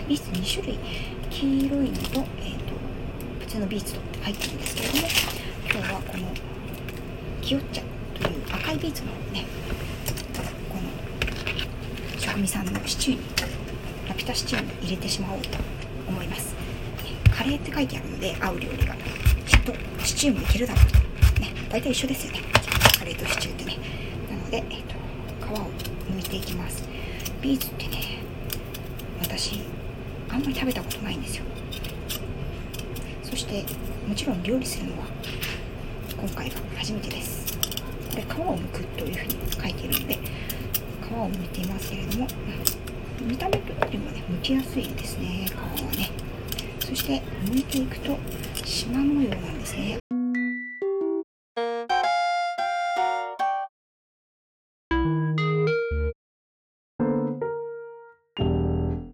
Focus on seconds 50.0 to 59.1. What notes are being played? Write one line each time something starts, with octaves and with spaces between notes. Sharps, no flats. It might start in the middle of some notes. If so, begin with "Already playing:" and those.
B3
B6
G4
E4
A#3
F#4 A4 C5 G5
F5 G#5
F5 G5
F#4 A#4 D5
D5 G5 C#6
B1 E4
D#3
G#4
A#4
D2
D3 A#3 B3 A4 C5
A#4
E1 G3 F7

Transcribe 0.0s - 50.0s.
ビーツ2種類。黄色いのと,、えーと、普通のビーツと入ってるんですけれども今日はこのキヨッチャという赤いビーツのねこの職人さんのシチューにラピュタシチューに入れてしまおうと思います。カレーって書いてあるので合う料理がきっとシチューもいけるだろうと。ね大体一緒ですよね。カレーとシチューってね。なので、えーと、皮を剥いていきます。ビーツってね私あんまり食べたことないんですよ。そしてもちろん料理するのは今回が初めてです。これ皮を剥くというふうに書いているので皮を剥いていますけれども、見た目よりもね剥きやすいですね皮はね。そして剥いていくと縞模様なんですね。